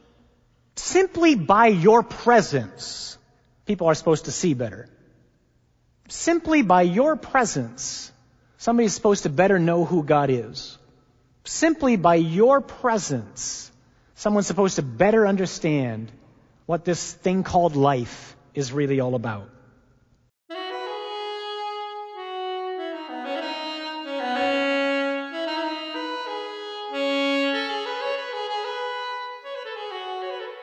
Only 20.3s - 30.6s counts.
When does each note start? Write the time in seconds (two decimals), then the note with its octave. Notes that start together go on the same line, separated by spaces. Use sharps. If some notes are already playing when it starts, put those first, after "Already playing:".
20.50 E4
20.55 F#4
20.71 B4
20.87 G#4
22.13 F#4
22.77 E4
22.93 D#4
23.09 B3
23.25 C#4
23.36 E4
23.41 D#4
24.04 C#4
24.20 B3
24.36 C#4
25.31 E4
25.47 D#4
25.57 E4
25.63 D#4
25.95 B4
26.27 G#4
26.90 C#4
27.53 A4
27.70 G#4
27.86 B4
28.01 C#5
28.17 B4
28.33 G#4
28.49 G#4
28.65 B4
29.44 C#5
29.55 B4
29.65 A4
29.76 G#4
29.92 F#4
30.22 C#5
30.31 B4
30.40 A4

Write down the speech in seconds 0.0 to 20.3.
Simply by your presence, people are supposed to see better. Simply by your presence, somebody is supposed to better know who God is. Simply by your presence, someone's supposed to better understand what this thing called life is really all about.